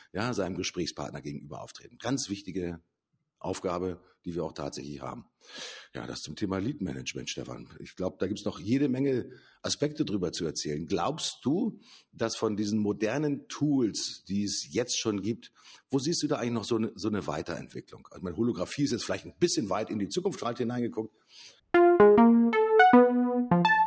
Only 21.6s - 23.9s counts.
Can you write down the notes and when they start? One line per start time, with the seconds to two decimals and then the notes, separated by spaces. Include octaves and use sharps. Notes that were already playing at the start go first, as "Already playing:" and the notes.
21.74 F4
22.00 G#3
22.18 A#3
22.53 A4
22.79 F#5
22.93 B3
23.51 F3
23.65 A5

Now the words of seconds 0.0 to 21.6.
ja, seinem Gesprächspartner gegenüber auftreten. Ganz wichtige Aufgabe, die wir auch tatsächlich haben. Ja, das zum Thema Lead Management, Stefan. Ich glaube, da gibt's noch jede Menge Aspekte drüber zu erzählen. Glaubst du, dass von diesen modernen Tools, die es jetzt schon gibt, wo siehst du da eigentlich noch so eine, so eine Weiterentwicklung? Also meine Holographie ist jetzt vielleicht ein bisschen weit in die Zukunft halt hineingeguckt.